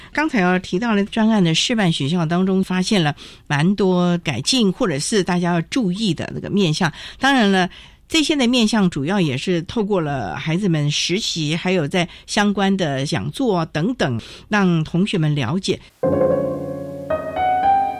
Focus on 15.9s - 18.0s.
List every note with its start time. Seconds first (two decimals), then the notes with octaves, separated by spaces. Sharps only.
16.03 F#2 D3 F3 G#3 C5
16.12 C#5
16.21 C5
16.30 C#5
17.10 D#5
17.36 F#5
17.63 G5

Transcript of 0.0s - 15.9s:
刚才要提到了专案的示范学校当中，发现了蛮多改进或者是大家要注意的那个面向。当然了。这些的面向主要也是透过了孩子们实习，还有在相关的讲座等等，让同学们了解。